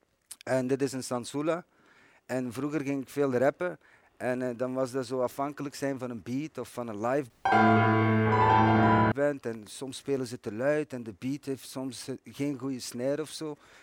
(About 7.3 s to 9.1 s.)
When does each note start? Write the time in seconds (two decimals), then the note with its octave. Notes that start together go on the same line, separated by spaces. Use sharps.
7.45 G5
7.52 A2 F5
7.76 A2
8.01 A3
8.25 E2
8.32 B5
8.41 A5
8.50 A2 G5
8.67 F5
8.74 B1
8.83 B5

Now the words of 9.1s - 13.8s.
band. En soms spelen ze te luid en de beat heeft soms eh, geen goede snare of zo.